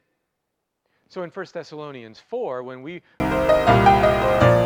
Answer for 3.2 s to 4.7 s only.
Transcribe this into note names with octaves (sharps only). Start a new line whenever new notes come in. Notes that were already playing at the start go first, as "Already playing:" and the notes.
Already playing: C2 C3 D#3 A#4
C5
D#5
C2 A#2 G3 F5
G5
D#5
C5
A#2 F3 D5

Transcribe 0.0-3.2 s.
So in 1 Thessalonians 4, when we